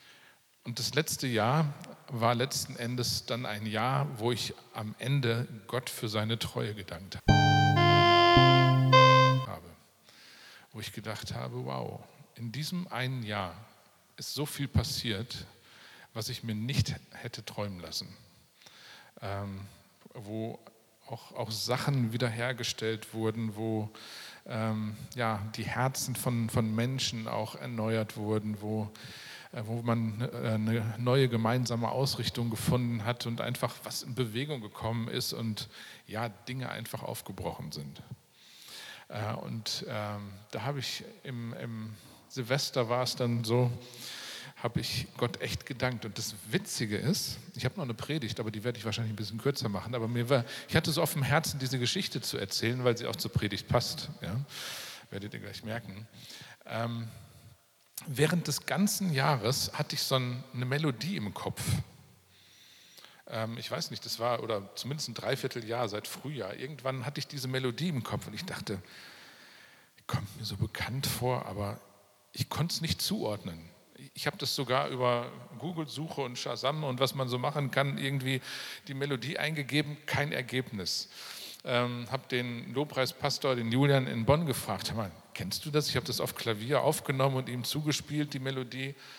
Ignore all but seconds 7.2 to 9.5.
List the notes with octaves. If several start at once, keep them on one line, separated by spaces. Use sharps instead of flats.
G#2 D3 G5
F4
C3
C5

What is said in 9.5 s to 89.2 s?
habe. Wo ich gedacht habe, wow, in diesem einen Jahr ist so viel passiert, was ich mir nicht hätte träumen lassen. Ähm, wo auch, auch Sachen wiederhergestellt wurden, wo ähm, ja, die Herzen von, von Menschen auch erneuert wurden, wo äh, wo man äh, eine neue gemeinsame Ausrichtung gefunden hat und einfach was in Bewegung gekommen ist und ja, Dinge einfach aufgebrochen sind. Äh, und ähm, da habe ich im, im Silvester war es dann so, habe ich Gott echt gedankt. Und das Witzige ist, ich habe noch eine Predigt, aber die werde ich wahrscheinlich ein bisschen kürzer machen. Aber mir war, ich hatte so auf dem Herzen, diese Geschichte zu erzählen, weil sie auch zur Predigt passt. Ja? Werdet ihr gleich merken. Ähm, während des ganzen Jahres hatte ich so eine Melodie im Kopf. Ähm, ich weiß nicht, das war, oder zumindest ein Dreivierteljahr seit Frühjahr. Irgendwann hatte ich diese Melodie im Kopf und ich dachte, kommt mir so bekannt vor, aber ich konnte es nicht zuordnen. Ich habe das sogar über Google-Suche und Shazam und was man so machen kann, irgendwie die Melodie eingegeben, kein Ergebnis ähm, habe den Lobpreispastor, den Julian in Bonn gefragt, mal, kennst du das? Ich habe das auf Klavier aufgenommen und ihm zugespielt, die Melodie.